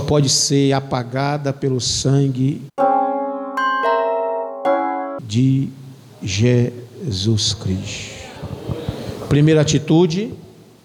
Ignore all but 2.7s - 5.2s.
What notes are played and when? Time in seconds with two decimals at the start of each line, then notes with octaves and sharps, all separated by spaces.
2.78 G#3 C4 C#4
3.57 C6 G6
3.83 A#4 E5 A#5
4.65 C#4 E4 F#5